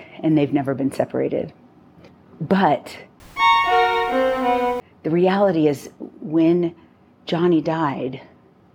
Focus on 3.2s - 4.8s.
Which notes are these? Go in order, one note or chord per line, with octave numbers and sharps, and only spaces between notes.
A#5 C#6
F#4 A#4
C4
B3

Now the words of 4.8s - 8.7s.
the reality is, when Johnny died,